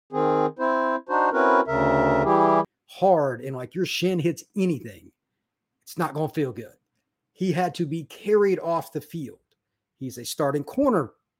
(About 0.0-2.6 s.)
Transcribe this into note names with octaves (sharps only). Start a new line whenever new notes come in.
D#3 C4 G#4
C4 E4 C5
D4 D#4 F#4 C5
C4 C#4 E4 F#4 A#4 B4
D2 C#3 A#4 E5
E3 G3 E4 G4 G#4